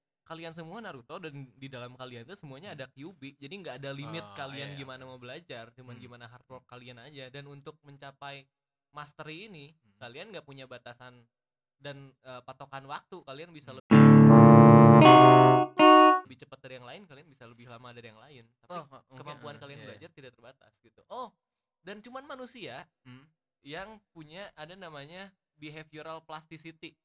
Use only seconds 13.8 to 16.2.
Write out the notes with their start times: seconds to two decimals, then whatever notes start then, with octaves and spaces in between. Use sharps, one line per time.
13.91 A2 D3
14.28 A#2
15.01 C3 D#4 F#4
15.18 C3
15.79 D#4 F#4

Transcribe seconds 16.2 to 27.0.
lebih cepat dari yang lain, kalian bisa lebih lama dari yang lain. Tapi Oh, mungkin, kemampuan eh, kalian iya, iya. belajar tidak terbatas gitu. Oh, dan cuman manusia Hmm. yang punya ada namanya behavioral plasticity.